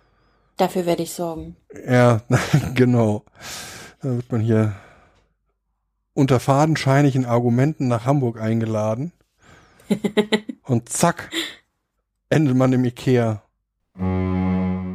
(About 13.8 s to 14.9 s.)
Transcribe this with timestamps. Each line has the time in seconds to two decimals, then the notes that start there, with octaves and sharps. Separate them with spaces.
13.97 F#2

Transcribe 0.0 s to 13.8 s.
Dafür werde ich sorgen. Ja, genau. Da wird man hier unter fadenscheinigen Argumenten nach Hamburg eingeladen. und zack, endet man im Ikea.